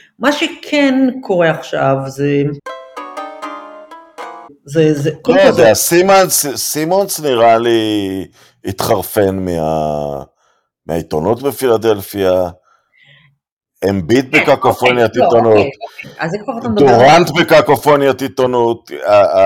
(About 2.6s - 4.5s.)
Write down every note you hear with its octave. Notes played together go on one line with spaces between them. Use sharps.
C5 E5
B3 D4 F#4 C#5
D4 D#4 A4 G5
G#3 D4 D#4 F4
E4
E3 F3 A#3 F#5